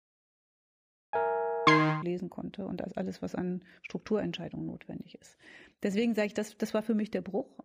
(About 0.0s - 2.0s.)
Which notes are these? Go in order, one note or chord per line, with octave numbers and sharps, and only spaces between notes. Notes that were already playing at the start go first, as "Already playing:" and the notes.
A#4 E5 G#5
D#3 D#4 C6 G#6 C7